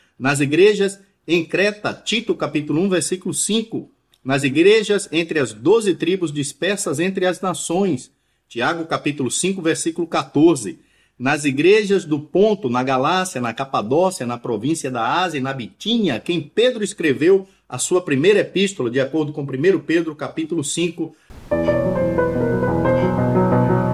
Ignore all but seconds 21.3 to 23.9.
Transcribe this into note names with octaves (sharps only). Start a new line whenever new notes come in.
E2 D5
B2 D5
C#5
F#3
C5
E2
E2 B4
B2
A#4
F#3
B4
E2
B2 C5
F#3
B2
F#3
B2
F#3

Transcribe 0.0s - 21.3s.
Nas igrejas em Creta, Tito capítulo 1, versículo 5. Nas igrejas entre as doze tribos dispersas entre as nações, Tiago capítulo 5, versículo 14. Nas igrejas do Ponto, na Galácia, na Capadócia, na província da Ásia e na Bitínia, quem Pedro escreveu a sua primeira epístola, de acordo com 1 Pedro capítulo 5,